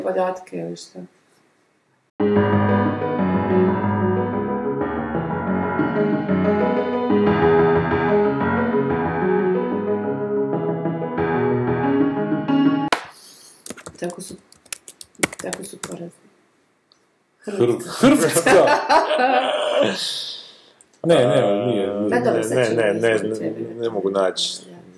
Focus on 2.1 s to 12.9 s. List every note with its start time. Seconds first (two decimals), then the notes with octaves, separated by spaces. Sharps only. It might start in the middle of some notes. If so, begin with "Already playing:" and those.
2.20 G#2
2.36 G#1
2.53 G#1
2.69 B3
2.85 D#3
3.01 B3
3.19 F#2
3.34 G#1
3.50 F#3
3.68 G#1
3.83 G#1
4.00 F#3
4.17 B3
4.33 C#2
4.48 B3
4.64 C#3
4.81 D#2
4.97 D#2
5.15 E3
5.30 F#1
5.47 F#2
5.62 F#1
5.79 D#3
5.95 G#3
6.12 D#3
6.29 F#2
6.44 G#3
6.60 B3
6.77 B3
6.93 B3
7.10 G#2
7.27 E2
7.42 E2
7.59 E2
7.75 E2
7.91 E2
8.08 G#3
8.25 C#3
8.40 F#1
8.57 B3
8.73 C#3
8.90 E2
9.05 E2
9.21 F#3
9.39 F#3
9.55 B3
9.71 G#2
9.87 G#3
10.04 C#3
10.20 G#3
10.37 C#3
10.53 E3
10.69 E3
10.85 E3
11.02 B3
11.18 E2
11.34 B2
11.51 B2
11.67 E2
11.83 C#4
12.00 D#3
12.16 G#3
12.32 D#3
12.48 C#4
12.65 D#3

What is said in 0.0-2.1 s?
podatke ili šta.